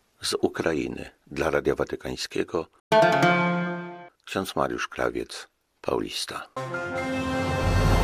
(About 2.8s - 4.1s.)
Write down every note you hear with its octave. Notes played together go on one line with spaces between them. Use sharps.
A3
F3
C#3
F3